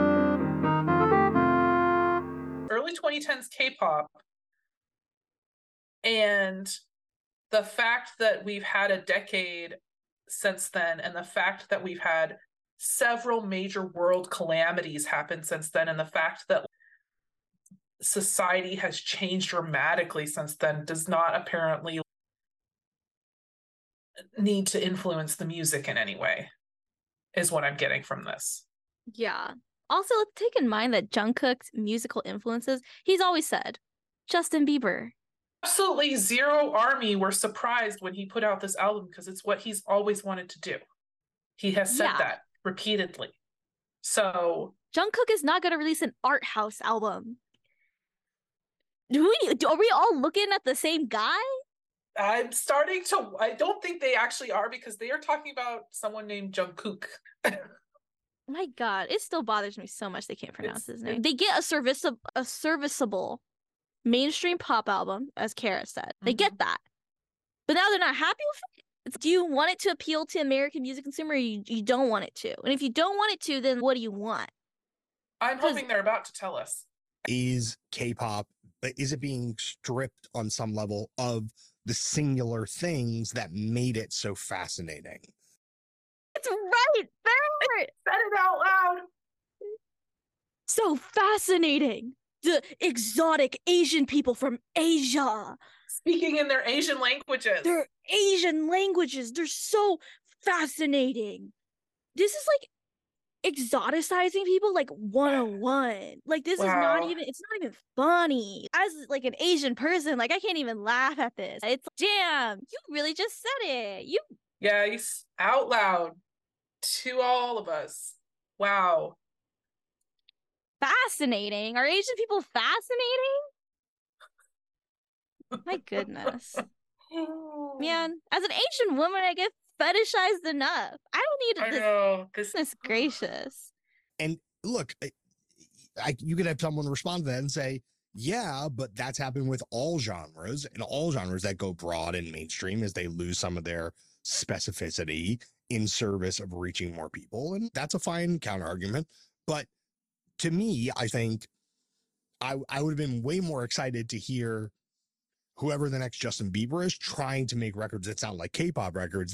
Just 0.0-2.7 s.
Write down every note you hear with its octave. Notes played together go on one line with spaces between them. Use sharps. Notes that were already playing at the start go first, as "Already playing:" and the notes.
Already playing: F2 G3 D4
C4
D#3
D#3 D#4
F2 F4
A4
A3 G4
C3 F4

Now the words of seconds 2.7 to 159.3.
early 2010s K-pop. And the fact that we've had a decade since then, and the fact that we've had several major world calamities happen since then, and the fact that society has changed dramatically since then does not apparently need to influence the music in any way, is what I'm getting from this. Yeah. Also, let's take in mind that Jungkook's musical influences, he's always said Justin Bieber, absolutely zero army were surprised when he put out this album because it's what he's always wanted to do. He has said Yeah. that repeatedly. So Jungkook is not going to release an art house album. Do we? Are we all looking at the same guy? I'm starting to. I don't think they actually are because they are talking about someone named Jungkook. My God, it still bothers me so much they can't pronounce It's- his name. They get a serviceable, a serviceable mainstream pop album, as Kara said. They get mm-hmm. that, but now they're not happy with it. It's- Do you want it to appeal to American music consumer? Or you you don't want it to, and if you don't want it to, then what do you want? I'm hoping they're about to tell us. Is K-pop is it being stripped on some level of the singular things that made it so fascinating? It's right there. Said it out loud. So fascinating. The exotic Asian people from Asia. Speaking in their Asian languages. Their Asian languages. They're so fascinating. This is like exoticizing people like 101. Like this is not even it's not even funny. As like an Asian person, like I can't even laugh at this. It's damn, you really just said it. You Yeah, out loud to all of us. Wow. fascinating. Are Asian people fascinating? My goodness. Man, as an Asian woman, I get fetishized enough. I don't I need this. know. This Goodness gracious. And look, I, I you could have someone respond to that and say, "Yeah, but that's happened with all genres, and all genres that go broad and mainstream as they lose some of their specificity in service of reaching more people, and that's a fine counter argument. But to me, I think I I would have been way more excited to hear whoever the next Justin Bieber is trying to make records that sound like K-pop records